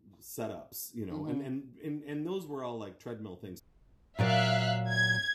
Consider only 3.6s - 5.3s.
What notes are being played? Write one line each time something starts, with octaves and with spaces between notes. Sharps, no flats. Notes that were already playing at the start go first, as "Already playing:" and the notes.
A#2 F#3 D5 E5 F5 F#6
G#6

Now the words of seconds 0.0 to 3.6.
setups, you know, Mhm. and, and and and those were all like treadmill things.